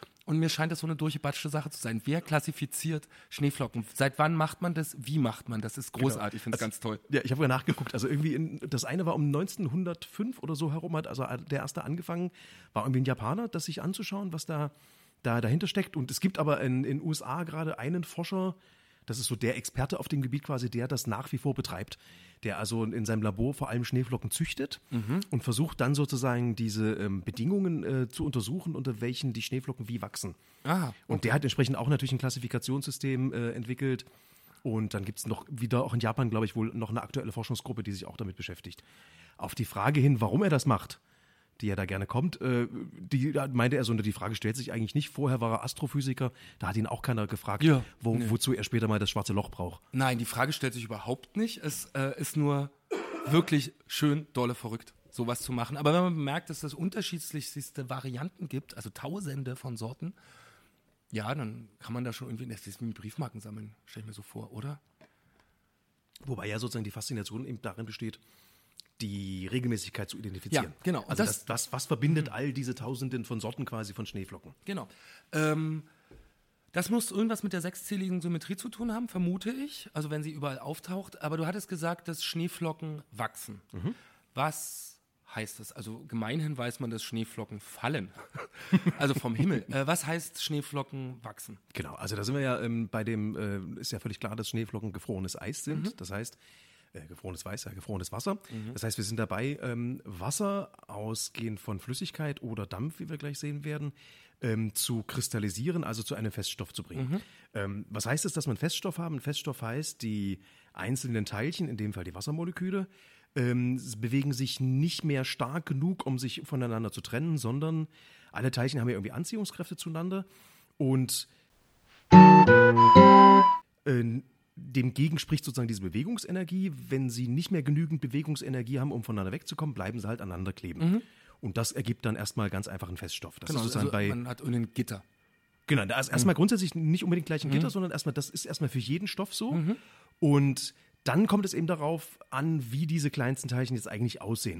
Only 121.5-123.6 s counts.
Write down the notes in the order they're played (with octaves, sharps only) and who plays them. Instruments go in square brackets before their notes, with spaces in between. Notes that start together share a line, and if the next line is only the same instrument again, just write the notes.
[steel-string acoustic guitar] D#3 F#3 [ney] A5
[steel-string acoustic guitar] A#2 [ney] B4
[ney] B5
[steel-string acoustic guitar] G3 C4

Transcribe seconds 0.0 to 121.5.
Und mir scheint das so eine durchgebatschte Sache zu sein. Wer klassifiziert Schneeflocken? Seit wann macht man das? Wie macht man das? Ist großartig, genau. ich finde es also, ganz toll. Ja, ich habe ja nachgeguckt. Also irgendwie, in, das eine war um 1905 oder so herum, hat also der erste angefangen, war irgendwie ein Japaner, das sich anzuschauen, was da, da dahinter steckt. Und es gibt aber in den USA gerade einen Forscher, das ist so der Experte auf dem Gebiet quasi, der das nach wie vor betreibt, der also in seinem Labor vor allem Schneeflocken züchtet mhm. und versucht dann sozusagen diese ähm, Bedingungen äh, zu untersuchen, unter welchen die Schneeflocken wie wachsen. Ah, okay. Und der hat entsprechend auch natürlich ein Klassifikationssystem äh, entwickelt. Und dann gibt es noch wieder, auch in Japan, glaube ich, wohl noch eine aktuelle Forschungsgruppe, die sich auch damit beschäftigt. Auf die Frage hin, warum er das macht, die ja da gerne kommt, äh, die da meinte er so, die Frage stellt sich eigentlich nicht. Vorher war er Astrophysiker, da hat ihn auch keiner gefragt, Ja. wo, Nee. wozu er später mal das schwarze Loch braucht. Nein, die Frage stellt sich überhaupt nicht. Es äh, ist nur wirklich schön, dolle verrückt, sowas zu machen. Aber wenn man bemerkt, dass es unterschiedlichste Varianten gibt, also tausende von Sorten, ja, dann kann man da schon irgendwie, das ist wie mit Briefmarken sammeln, stelle ich mir so vor, oder? Wobei ja sozusagen die Faszination eben darin besteht, die Regelmäßigkeit zu identifizieren. Ja, genau. Also Das- das, was, was verbindet all diese Tausenden von Sorten quasi von Schneeflocken? Genau. Ähm, das muss irgendwas mit der sechszähligen Symmetrie zu tun haben, vermute ich. Also wenn sie überall auftaucht. Aber du hattest gesagt, dass Schneeflocken wachsen. Was heißt das? Also gemeinhin weiß man, dass Schneeflocken fallen. also vom Himmel. Äh, was heißt Schneeflocken wachsen? Genau, also da sind wir ja ähm, bei dem, äh, ist ja völlig klar, dass Schneeflocken gefrorenes Eis sind. Mhm. Das heißt, äh, gefrorenes Weiß, ja, gefrorenes Wasser. Das heißt, wir sind dabei, ähm, Wasser ausgehend von Flüssigkeit oder Dampf, wie wir gleich sehen werden, ähm, zu kristallisieren, also zu einem Feststoff zu bringen. Mhm. Ähm, was heißt es, dass wir einen Feststoff haben? Ein Feststoff heißt, die einzelnen Teilchen, in dem Fall die Wassermoleküle, ähm, bewegen sich nicht mehr stark genug, um sich voneinander zu trennen, sondern alle Teilchen haben ja irgendwie Anziehungskräfte zueinander und